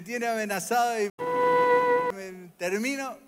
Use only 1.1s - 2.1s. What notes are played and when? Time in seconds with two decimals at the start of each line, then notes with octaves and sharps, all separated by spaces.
1.24 B4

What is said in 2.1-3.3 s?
me termino,